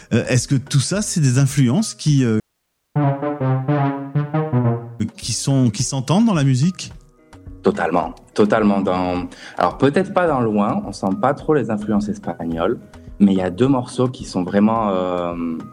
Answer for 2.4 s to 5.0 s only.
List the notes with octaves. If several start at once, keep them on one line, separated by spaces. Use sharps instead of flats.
D3
C#3
D3
C3
D3
C#3
D3
D#3
B2
A#2